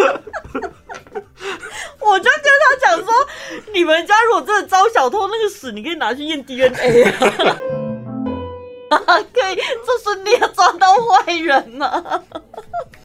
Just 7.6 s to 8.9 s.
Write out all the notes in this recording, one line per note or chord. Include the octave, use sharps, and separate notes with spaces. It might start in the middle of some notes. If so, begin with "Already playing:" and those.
Already playing: B4 C5
D3 A3
B2
A3 C4
F2 B4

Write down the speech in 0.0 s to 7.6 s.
我就跟他讲说，你们家如果真的招小偷，那个屎你可以拿去验 DNA 啊，